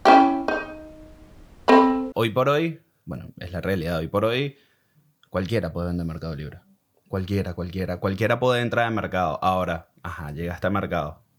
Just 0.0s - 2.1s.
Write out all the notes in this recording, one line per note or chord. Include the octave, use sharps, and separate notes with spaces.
C#4 E4 G4
D#4
C4 A4 B5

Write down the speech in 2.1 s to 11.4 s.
Hoy por hoy, bueno, es la realidad. Hoy por hoy, cualquiera puede vender Mercado Libre. Cualquiera, cualquiera. Cualquiera puede entrar al mercado. Ahora, ajá, llegaste al mercado.